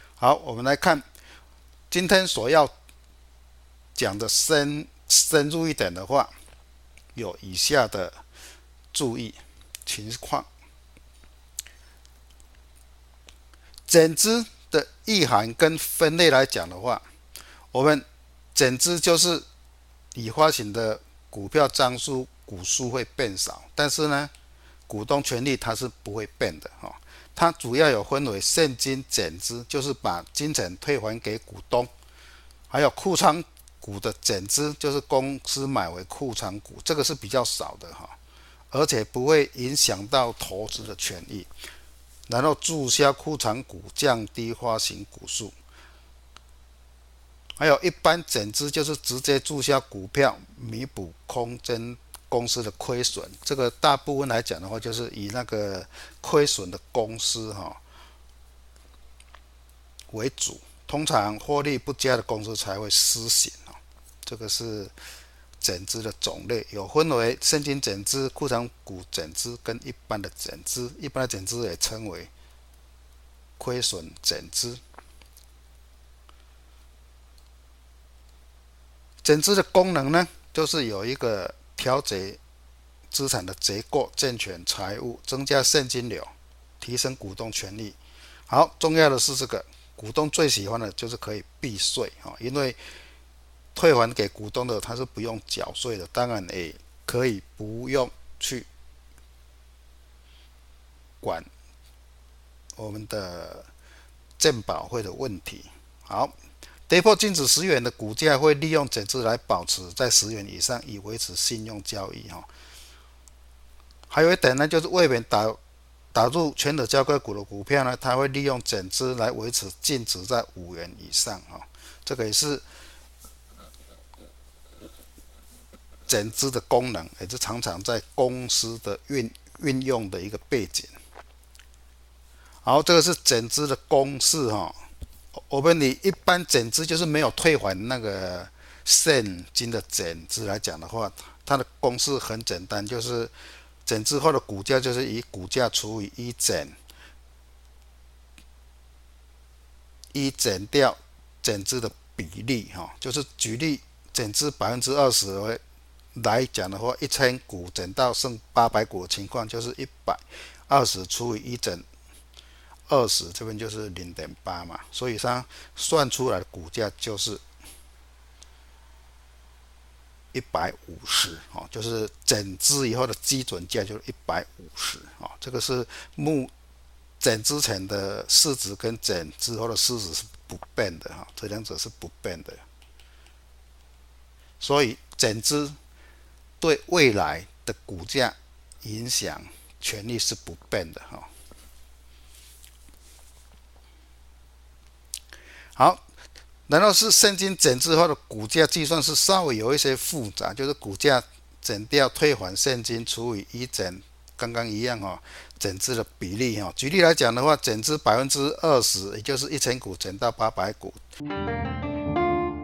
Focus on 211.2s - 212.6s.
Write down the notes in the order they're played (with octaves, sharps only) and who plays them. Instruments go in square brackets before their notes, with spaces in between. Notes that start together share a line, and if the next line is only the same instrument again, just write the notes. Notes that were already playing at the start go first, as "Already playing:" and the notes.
Already playing: [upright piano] D3
[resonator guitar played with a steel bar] G3
[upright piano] E1
[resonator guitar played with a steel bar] A#3
[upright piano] D2
[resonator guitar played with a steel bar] C4
[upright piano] A3 [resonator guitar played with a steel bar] D4
[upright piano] D2
[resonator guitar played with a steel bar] F4
[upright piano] D3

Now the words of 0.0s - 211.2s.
好，我们来看今天所要。讲的深深入一点的话，有以下的注意情况。减资的意涵跟分类来讲的话，我们减资就是已发行的股票张数股数会变少，但是呢，股东权利它是不会变的哈。它主要有分为现金减资，就是把金钱退还给股东，还有库仓。股的减资就是公司买为库藏股，这个是比较少的哈，而且不会影响到投资的权益。然后注销库藏股，降低发行股数。还有一般减资就是直接注销股票，弥补空间公司的亏损。这个大部分来讲的话，就是以那个亏损的公司哈为主，通常获利不佳的公司才会施行。这个是减资的种类，有分为现金减资、库存股减资跟一般的减资。一般的减资也称为亏损减资。减资的功能呢，就是有一个调节资产的结构、健全财务、增加现金流、提升股东权益。好，重要的是这个股东最喜欢的就是可以避税啊，因为。退还给股东的，他是不用缴税的，当然也可以不用去管我们的鉴保会的问题。好，跌破净值十元的股价会利用减资来保持在十元以上，以维持信用交易哈。还有一点呢，就是为免打打入全额交割股的股票呢，它会利用减资来维持净值在五元以上哈。这个也是。减资的功能也是常常在公司的运运用的一个背景。好，这个是减资的公式哈。我们你一般减资就是没有退还那个现金的减资来讲的话，它的公式很简单，就是减资后的股价就是以股价除以一减一减掉减资的比例哈，就是举例减资百分之二十为。来讲的话，一千股整到剩八百股的情况，就是一百二十除以一整二十，这边就是零点八嘛，所以它算出来的股价就是。一百五十哦，就是整支以后的基准价就是一百五十哦，这个是目整之前的市值跟整之后的市值是不变的哈，这两者是不变的，所以整支对未来的股价影响权利是不变的哈。好。难道是现金整之后的股价计算是稍微有一些复杂？就是股价减掉退还现金除以一整，刚刚一样哈，整支的比例哈。举例来讲的话，减支百分之二十，也就是一千股减到八百股，